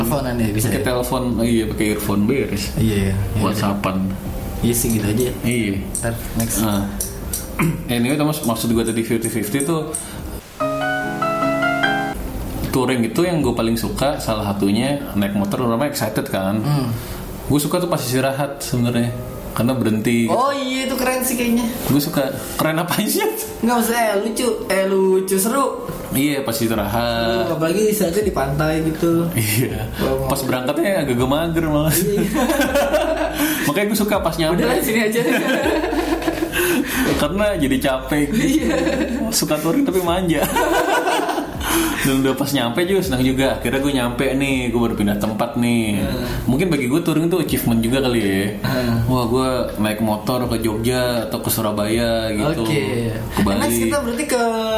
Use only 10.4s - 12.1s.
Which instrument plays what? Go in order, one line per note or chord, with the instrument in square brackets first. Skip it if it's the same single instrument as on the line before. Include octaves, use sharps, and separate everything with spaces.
[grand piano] C#3 D#5 D#6
F#5 F#6
E3 G#3
E5 E6
C#3 E5 E6
F5 F6
E3 G#3 G5 G6